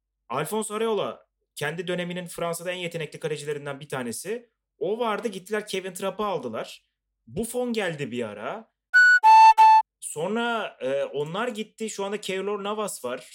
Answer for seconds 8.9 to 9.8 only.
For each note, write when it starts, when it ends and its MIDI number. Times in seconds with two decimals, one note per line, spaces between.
8.94 9.17 90
9.23 9.51 81
9.58 9.78 81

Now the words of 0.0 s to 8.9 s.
Alphonse Areola kendi döneminin Fransa'da en yetenekli kalecilerinden bir tanesi. O vardı gittiler Kevin Trapp'ı aldılar. Buffon geldi bir ara.